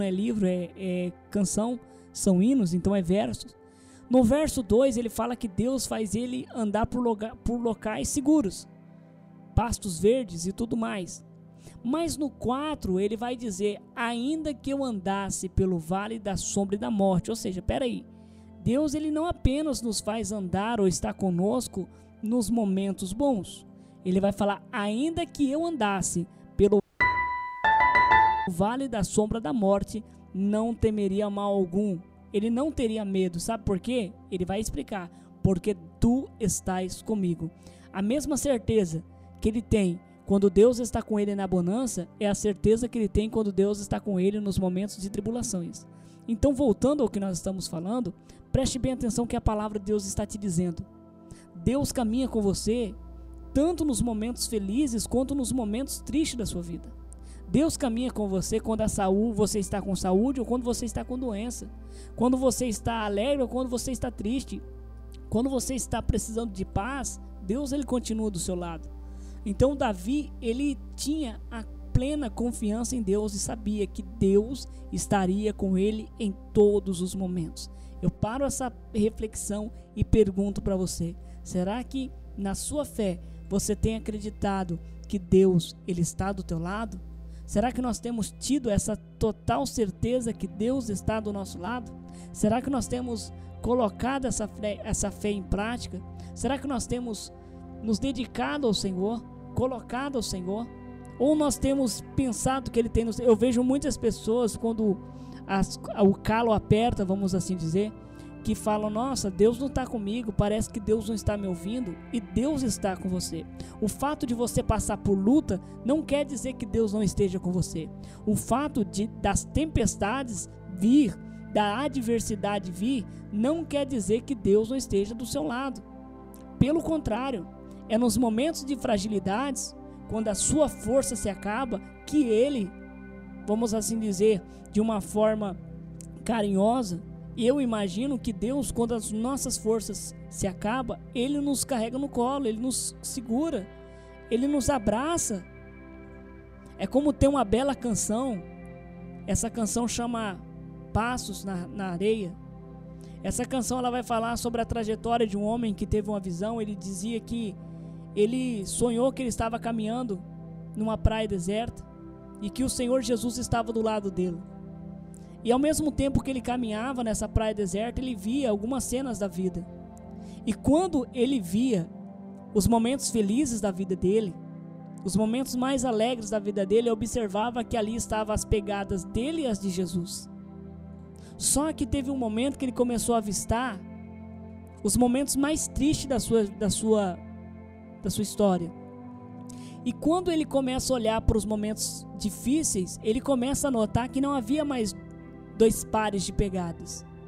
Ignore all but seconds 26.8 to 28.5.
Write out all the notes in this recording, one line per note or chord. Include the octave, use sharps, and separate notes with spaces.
B5 B6
A5 A6
B5 B6
B5 B6
A5 A6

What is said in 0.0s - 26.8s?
não é livro, é, é canção, são hinos, então é versos. No verso 2 ele fala que Deus faz ele andar por, loga, por locais seguros, pastos verdes e tudo mais. Mas no 4 ele vai dizer: ainda que eu andasse pelo vale da sombra e da morte. Ou seja, peraí, Deus ele não apenas nos faz andar ou estar conosco nos momentos bons. Ele vai falar: ainda que eu andasse pelo